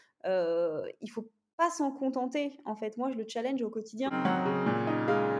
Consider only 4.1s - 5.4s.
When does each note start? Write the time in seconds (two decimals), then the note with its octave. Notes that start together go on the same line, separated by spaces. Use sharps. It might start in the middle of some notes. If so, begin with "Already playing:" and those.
Already playing: C#3 F#3 C4 D#4 A#4
4.25 F#3 F#5
4.45 C#3
4.66 A#2
4.87 D#4
5.08 G#3 F5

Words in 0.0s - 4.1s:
euh, il faut pas s'en contenter. En fait, moi, je le challenge au quotidien.